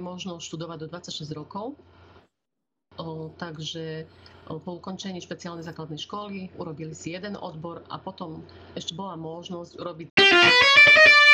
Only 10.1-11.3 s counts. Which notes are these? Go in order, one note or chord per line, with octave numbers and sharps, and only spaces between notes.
G4
F4
A#4
B4
C#5
D5
D5
D#5
D5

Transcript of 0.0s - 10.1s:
možno študovať do 26 rokov takže po ukončení špeciálnej základnej školy urobili si jeden odbor a potom ešte bola možnosť urobiť